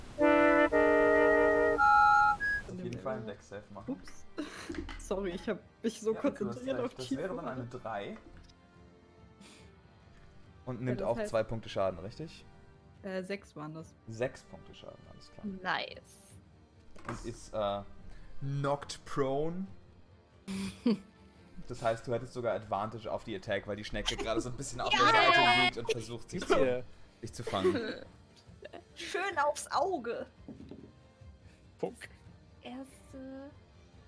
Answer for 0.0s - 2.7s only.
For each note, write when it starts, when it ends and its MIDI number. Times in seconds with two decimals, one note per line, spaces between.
0.18 0.66 62
0.18 0.66 64
0.18 0.66 71
0.18 0.66 74
0.71 1.76 62
0.71 1.76 68
0.71 1.76 70
0.71 1.76 75
1.78 2.30 80
1.78 2.30 88
1.78 2.30 89
2.39 2.56 92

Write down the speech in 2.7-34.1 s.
in auf dem jeden Fall einen Level. Deck-Save machen. Ups. Sorry, ich habe mich so Ja, konzentriert auf Das die wäre dann eine vorne. 3. Und nimmt das auch heißt- 2 Punkte Schaden, richtig? Äh, sechs waren das. 6 Punkte Schaden, alles klar. Nice. Und ist äh, knocked prone. Das heißt, du hättest sogar Advantage auf die Attack, weil die Schnecke gerade so ein bisschen auf der Seite liegt und versucht, sich zu, Hier. dich zu fangen. Schön aufs Auge. Puck. Erste.